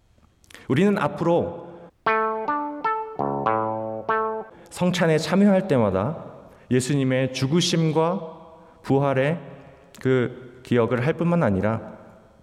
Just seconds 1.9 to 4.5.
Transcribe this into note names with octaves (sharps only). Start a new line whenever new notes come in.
A3
D4
A4
C#2
A2
A3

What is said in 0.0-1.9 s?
우리는 앞으로